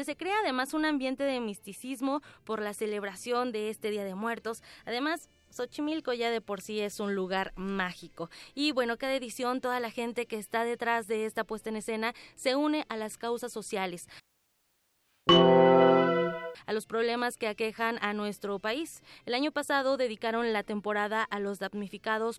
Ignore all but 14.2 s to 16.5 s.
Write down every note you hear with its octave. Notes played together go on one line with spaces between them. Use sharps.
C3 F3 B4 E5 C#6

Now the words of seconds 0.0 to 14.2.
se crea además un ambiente de misticismo por la celebración de este Día de Muertos. Además, Xochimilco ya de por sí es un lugar mágico. Y bueno, cada edición, toda la gente que está detrás de esta puesta en escena se une a las causas sociales,